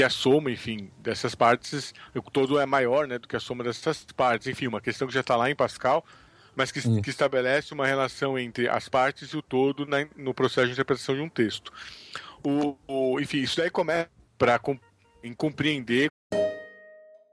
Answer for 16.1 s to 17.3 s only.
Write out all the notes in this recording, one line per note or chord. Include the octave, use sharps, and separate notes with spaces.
D#5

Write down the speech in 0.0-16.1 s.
a soma, enfim, dessas partes, o todo é maior né, do que a soma dessas partes. Enfim, uma questão que já está lá em Pascal, mas que, que estabelece uma relação entre as partes e o todo na- no processo de interpretação de um texto. O, o- enfim, isso daí começa para em compreender